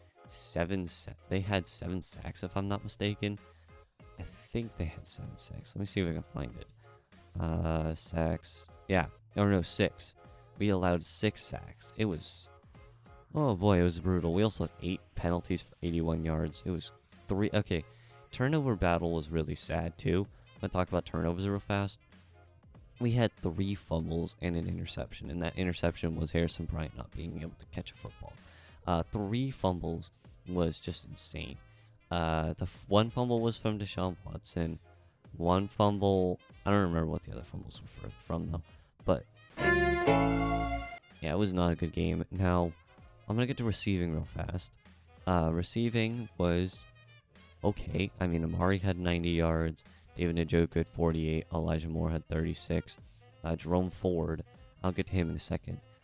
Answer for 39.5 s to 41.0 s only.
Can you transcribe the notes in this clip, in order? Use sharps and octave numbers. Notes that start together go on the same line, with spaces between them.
C#2 F#3 F4
A1 E3 C#4 A4 F5 C#6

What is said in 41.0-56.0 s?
yeah, it was not a good game. Now, I'm gonna get to receiving real fast. Uh, receiving was okay. I mean, Amari had 90 yards. David Njoku had 48. Elijah Moore had 36. Uh, Jerome Ford, I'll get to him in a second,